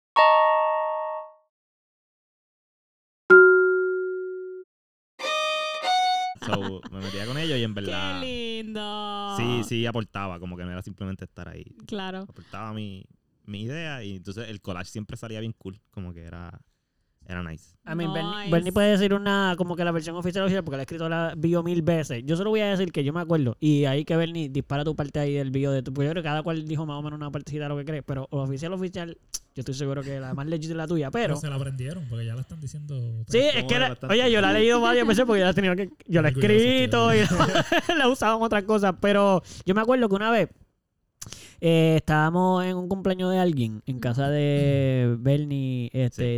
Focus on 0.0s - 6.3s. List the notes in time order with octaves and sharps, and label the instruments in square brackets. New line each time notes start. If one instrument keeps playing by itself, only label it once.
[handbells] D#5 A5 A#5 C#6
[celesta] F#4 F6
[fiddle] D#5 D6
F#5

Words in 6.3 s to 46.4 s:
So, me metía con ellos y en verdad Qué lindo. sí, sí aportaba, como que no era simplemente estar ahí. Claro. Aportaba mi, mi idea y entonces el collage siempre salía bien cool, como que era, era nice. A mí, Bernie, Nice. Bernie puede decir una, como que la versión oficial oficial, porque la he escrito la bio mil veces. Yo solo voy a decir que yo me acuerdo. Y ahí que Bernie dispara tu parte ahí del bio de tu. Porque yo creo que cada cual dijo más o menos una partecita de lo que cree. Pero oficial, oficial, yo estoy seguro que la más legit es la tuya. Pero. Pero se la aprendieron porque ya la están diciendo. Sí, es que, la- oye, yo la he leído varias veces porque yo la he tenido que, yo la he escrito y la he usado en otras cosas, pero yo me acuerdo que una vez eh, estábamos en un cumpleaños de alguien en casa de Bernie, este, Sí.